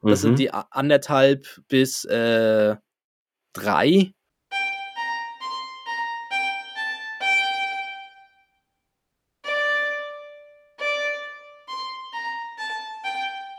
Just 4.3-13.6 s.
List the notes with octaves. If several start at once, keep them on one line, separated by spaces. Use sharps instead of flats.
G5
A#5
C6
A#5
G5
A5
G5
D5
D5
C6
A#5
A5
G5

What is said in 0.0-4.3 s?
Das mhm. sind die anderthalb bis äh, drei,